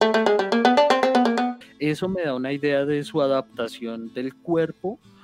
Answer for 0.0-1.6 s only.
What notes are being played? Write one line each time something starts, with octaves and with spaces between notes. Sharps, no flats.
A3
A3
G#3
G3
A#3
B3
D4
C4
C4
B3
A#3
B3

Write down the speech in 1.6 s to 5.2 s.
eso me da una idea de su adaptación del cuerpo